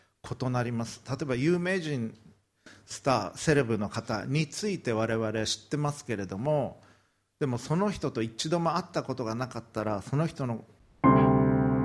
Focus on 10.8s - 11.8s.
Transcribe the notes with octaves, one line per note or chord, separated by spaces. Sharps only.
D2 C3 G3 C6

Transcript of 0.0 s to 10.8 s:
異なります。例えば有名人スターセレブの方について我々知ってますけれどもでもその人と一度も会ったことがなかったらその人の